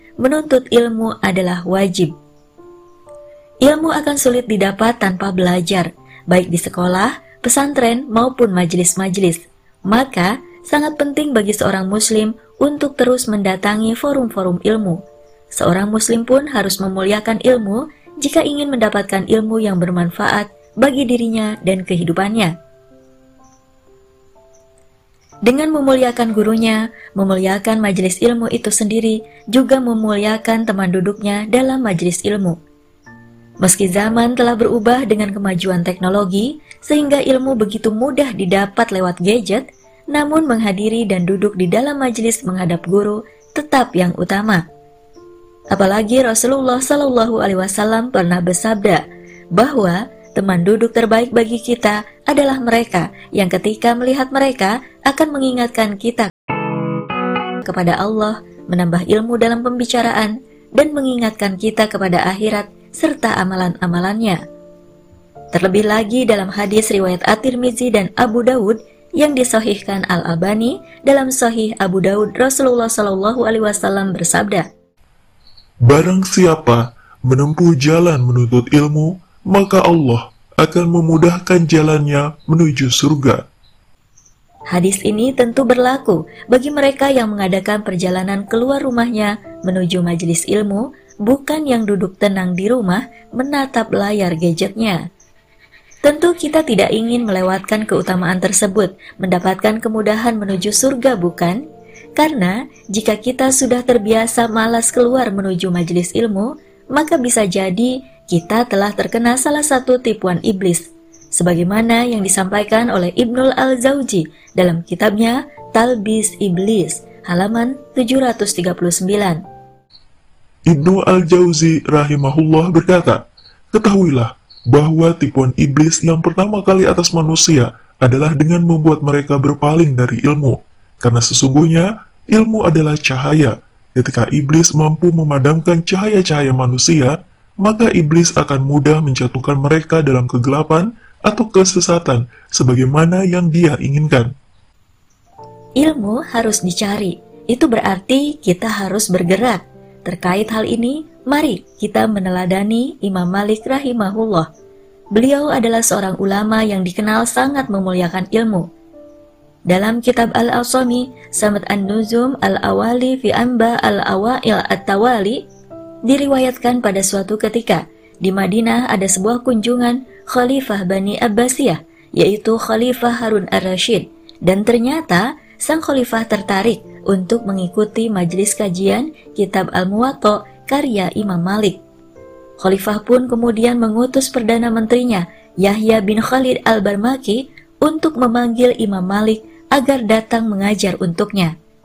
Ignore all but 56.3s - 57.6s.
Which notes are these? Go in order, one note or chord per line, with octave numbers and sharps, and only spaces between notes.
C#3 E3 G#3 A4
F#3 B3 G#4
G#4
F#4